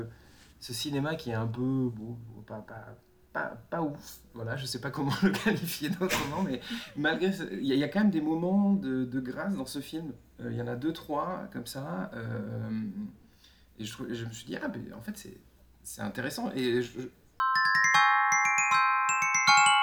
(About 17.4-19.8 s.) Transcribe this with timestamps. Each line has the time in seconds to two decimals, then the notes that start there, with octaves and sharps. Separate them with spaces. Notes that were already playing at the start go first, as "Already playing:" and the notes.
Already playing: C6 E6 G6
17.56 A6
17.65 G#6
17.75 A#6
17.84 C7
17.94 G#5 C#6 E6 G6
18.32 C7
18.45 D7
18.58 D#7
18.71 C6 E6 G6
19.09 E7
19.22 C#7
19.35 C7
19.47 G#5 C#6 F6 C#7
19.57 E7
19.66 F#7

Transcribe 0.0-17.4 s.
ce cinéma qui est un peu, pas, pas, pas, pas ouf, voilà, je sais pas comment le qualifier d'autrement, mais malgré, il y, a- quand même des moments de, grâce dans ce film. Il y en a deux, trois, comme ça. et je, je me suis dit, ah, mais en fait, c'est intéressant. Et je-